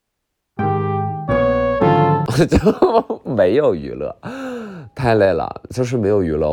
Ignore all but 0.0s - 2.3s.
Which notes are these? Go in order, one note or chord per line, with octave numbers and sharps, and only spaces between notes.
G#2 D#3 G4 G5
A#1 A#2 B3 C#5
G#2 D3 D#3 F3 F#3 C#4 F4 A4